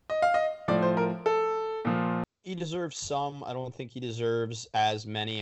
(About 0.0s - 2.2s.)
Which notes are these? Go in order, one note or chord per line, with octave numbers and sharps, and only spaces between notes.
D#5
F5
D#5
A2 F3 D5
C5
A#4
A4
A#2 F3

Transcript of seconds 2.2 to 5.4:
He deserves some. I don't think he deserves as many.